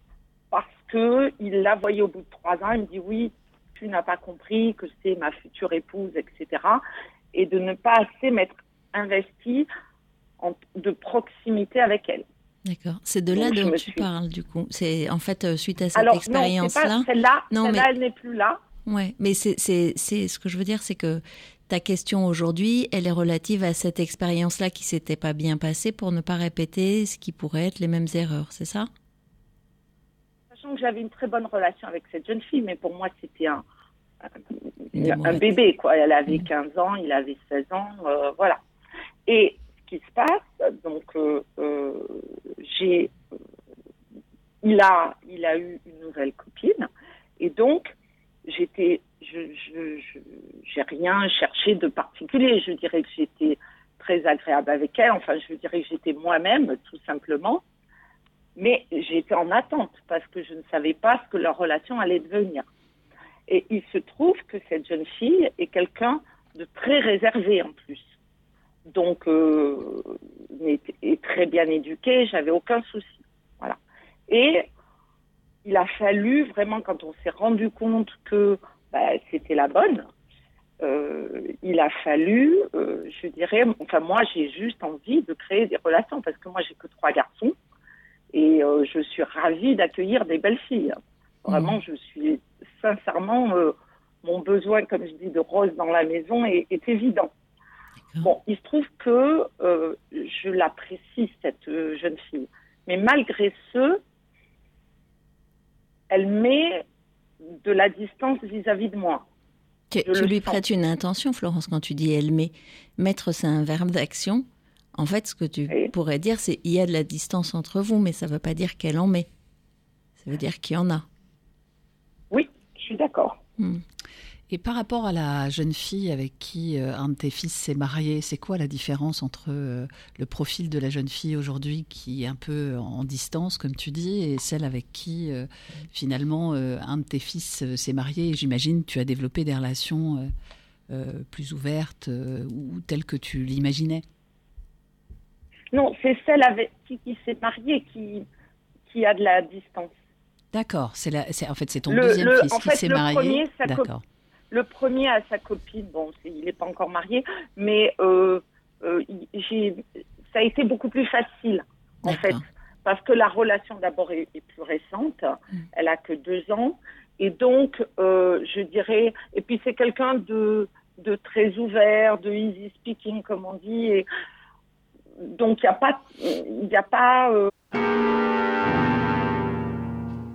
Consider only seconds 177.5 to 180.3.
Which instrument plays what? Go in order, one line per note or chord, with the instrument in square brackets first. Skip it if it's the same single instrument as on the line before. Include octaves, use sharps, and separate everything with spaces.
[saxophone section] G2 [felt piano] A#3 G#4 C#7
[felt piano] E2 A#2 C#3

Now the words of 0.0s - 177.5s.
parce que il l'a voyé au bout de trois ans. Il me dit oui, tu n'as pas compris que c'est ma future épouse, etc. Et de ne pas assez m'être investi en, de proximité avec elle. D'accord. C'est de là dont tu suis- parles du coup. C'est en fait euh, suite à cette expérience-là. celle-là. Non, Celle-là, mais- elle n'est plus là. Ouais, mais c'est c'est c'est ce que je veux dire, c'est que ta question aujourd'hui, elle est relative à cette expérience-là qui s'était pas bien passée pour ne pas répéter ce qui pourrait être les mêmes erreurs, c'est ça? Sachant que j'avais une très bonne relation avec cette jeune fille, mais pour moi, c'était un, un, bébé, quoi. Elle avait 15 ans, il avait 16 ans, euh, voilà. Et qui se passe, donc, euh, euh, j'ai, euh, il a, il a eu une nouvelle copine, et donc, j'étais, je, je, je- j'ai rien cherché de particulier. Je dirais que j'étais très agréable avec elle. Enfin, je dirais que j'étais moi-même, tout simplement. Mais j'étais en attente parce que je ne savais pas ce que leur relation allait devenir. Et il se trouve que cette jeune fille est quelqu'un de très réservé en plus. Donc, euh, est, est très bien éduquée, j'avais aucun souci. Voilà. Et il a fallu vraiment, quand on s'est rendu compte que bah, c'était la bonne, euh, il a fallu, euh, je dirais, enfin moi j'ai juste envie de créer des relations parce que moi j'ai que trois garçons et euh, je suis ravie d'accueillir des belles filles. Vraiment, je suis sincèrement euh, mon besoin, comme je dis, de rose dans la maison est, est évident. Bon, il se trouve que euh, je l'apprécie cette euh, jeune fille, mais malgré ce, elle met de la distance vis-à-vis de moi. Tu, lui sens. prêtes une intention, Florence, quand tu dis elle met. Mettre, c'est un verbe d'action. En fait, ce que tu Oui. pourrais dire, c'est il y a de la distance entre vous, mais ça ne veut pas dire qu'elle en met. Ça veut dire qu'il y en a. Oui, je suis d'accord. Hmm. Et par rapport à la jeune fille avec qui euh, un de tes fils s'est marié, c'est quoi la différence entre euh, le profil de la jeune fille aujourd'hui qui est un peu en distance, comme tu dis, et celle avec qui euh, finalement un de tes fils s'est marié? J'imagine tu as développé des relations plus ouverte ou telle que tu l'imaginais Non, c'est celle avec qui, qui s'est mariée qui, qui a de la distance. D'accord, c'est en fait c'est ton deuxième fils qui s'est marié. D'accord. Le premier a sa copine, bon, il n'est pas encore marié, mais euh, euh, ça a été beaucoup plus facile en fait, parce que la relation d'abord est, plus récente, mm. elle a que deux ans, et donc euh, je dirais, et puis c'est quelqu'un de de très ouvert, de easy speaking comme on dit, et donc il n'y a pas, il n'y a pas,